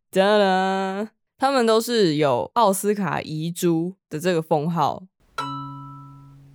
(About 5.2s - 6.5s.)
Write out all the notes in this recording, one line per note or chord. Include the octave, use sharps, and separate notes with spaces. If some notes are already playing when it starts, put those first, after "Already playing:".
C#3 C#4 B5 E6